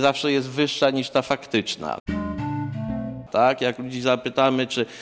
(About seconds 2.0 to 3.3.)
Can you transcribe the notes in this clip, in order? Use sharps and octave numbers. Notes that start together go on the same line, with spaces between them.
D#2 F#3 G#3 D4
A2 C#3 D4
A3
B1 C4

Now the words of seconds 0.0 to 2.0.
zawsze jest wyższa niż ta faktyczna.